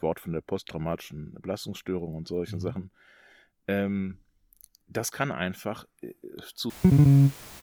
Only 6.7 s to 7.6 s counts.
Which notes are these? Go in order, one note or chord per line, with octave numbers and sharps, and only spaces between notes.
F#3
C#3
D3
C#3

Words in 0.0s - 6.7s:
Wort von der posttraumatischen Belastungsstörung und solchen mhm. Sachen, ähm, das kann einfach äh, zu